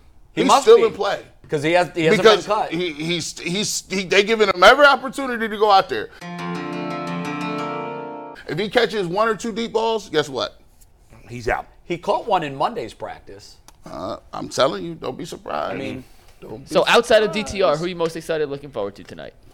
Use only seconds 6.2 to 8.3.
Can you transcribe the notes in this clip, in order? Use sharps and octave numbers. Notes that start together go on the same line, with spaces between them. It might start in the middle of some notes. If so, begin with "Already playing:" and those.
F3
F2
D3
A3
F3
F2
D3
A3
A#3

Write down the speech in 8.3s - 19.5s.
If he catches one or two deep balls, guess what? He's out. he caught one in Monday's practice. Uh, I'm telling you, don't be surprised. I mean, Don't be So outside of DTR, who are you most excited looking forward to tonight?